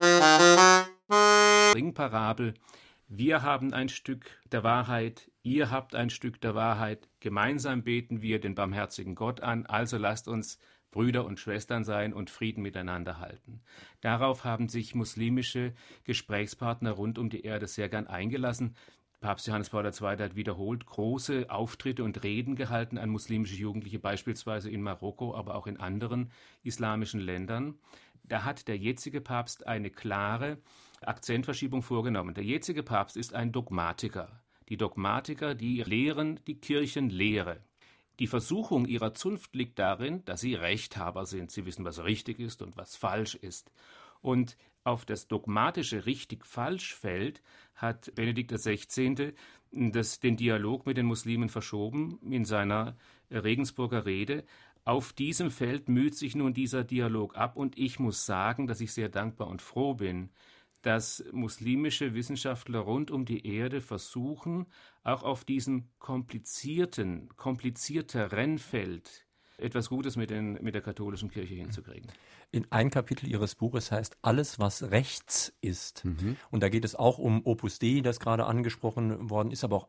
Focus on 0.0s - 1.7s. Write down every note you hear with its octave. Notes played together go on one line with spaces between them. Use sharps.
F3
D#3
F3
F#3
G#3